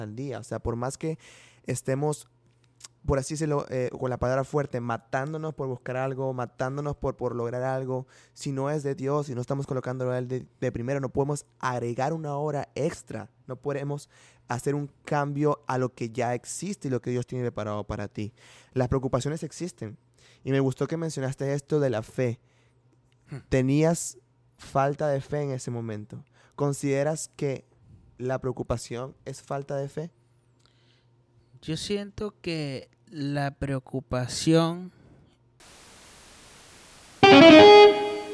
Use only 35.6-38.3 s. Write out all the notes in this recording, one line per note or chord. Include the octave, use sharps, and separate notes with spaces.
G4
C#4
E4
D#4
G#4